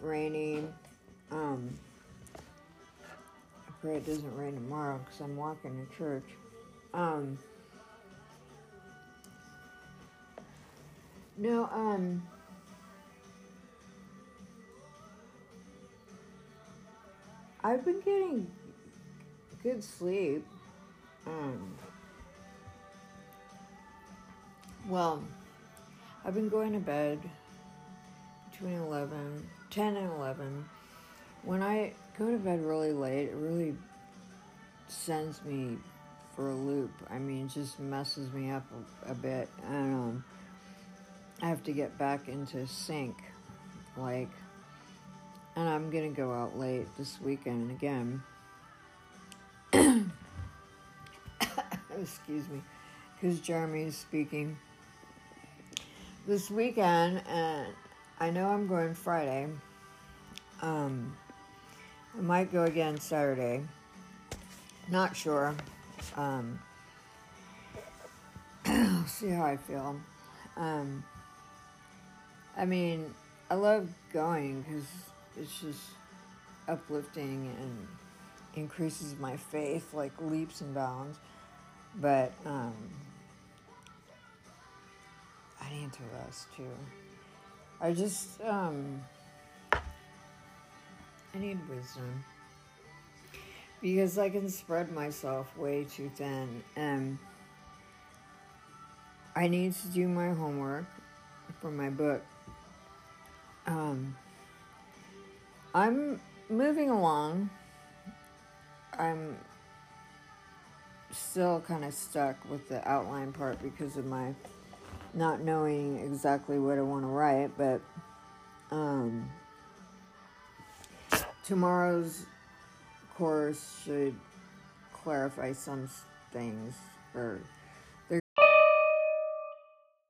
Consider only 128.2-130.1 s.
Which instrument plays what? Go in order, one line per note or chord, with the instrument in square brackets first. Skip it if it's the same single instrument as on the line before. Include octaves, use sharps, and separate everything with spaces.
[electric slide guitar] D5 D#5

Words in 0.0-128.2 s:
rainy. Um, I pray it doesn't rain tomorrow because I'm walking to church. Um, no, um, I've been getting good sleep. Um, well, I've been going to bed between 11, 10 and 11. When I go to bed really late, it really sends me for a loop. I mean, just messes me up a, a bit. And um, I have to get back into sync. Like, and I'm gonna go out late this weekend again. Excuse me, because Jeremy's speaking this weekend, and I know I'm going Friday. Um, I might go again Saturday. Not sure. Um, I'll see how I feel. Um, I mean, I love going because it's just uplifting and increases my faith like leaps and bounds. But um, I need to rest too. I just um, I need wisdom because I can spread myself way too thin and I need to do my homework for my book. Um, I'm moving along. I'm still kind of stuck with the outline part because of my not knowing exactly what I want to write, but um, tomorrow's course should clarify some things, or they're